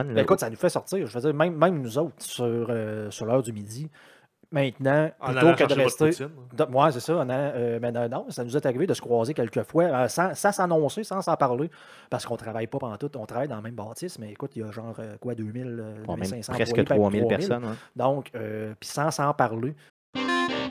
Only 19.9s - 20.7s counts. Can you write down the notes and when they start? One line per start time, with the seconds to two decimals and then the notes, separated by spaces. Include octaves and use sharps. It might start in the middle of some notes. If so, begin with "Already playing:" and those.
20.16 G2 C4
20.28 F4
20.49 D#2 C4 D5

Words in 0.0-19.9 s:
là. Ben, écoute, ça nous fait sortir. Je veux dire, même, même nous autres, sur, euh, sur l'heure du midi, maintenant, En plutôt que de rester. de- ouais, c'est ça. on a- euh, mais non, non, ça nous est arrivé de se croiser quelques fois euh, sans sans s'annoncer, sans s'en parler, parce qu'on travaille pas pendant tout. On travaille dans le même bâtisse, mais écoute, il y a genre quoi, 2000, euh, Bon, même 2500 presque employés, peut-être 3000 3000. personnes. hein. Donc, euh, puis sans s'en parler,